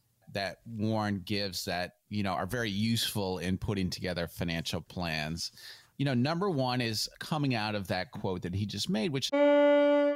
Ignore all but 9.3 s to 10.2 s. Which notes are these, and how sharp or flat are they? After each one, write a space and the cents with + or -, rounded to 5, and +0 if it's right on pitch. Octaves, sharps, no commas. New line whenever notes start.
D4 -25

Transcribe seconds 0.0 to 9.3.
that warren gives that you know are very useful in putting together financial plans. You know number one is coming out of that quote that he just made which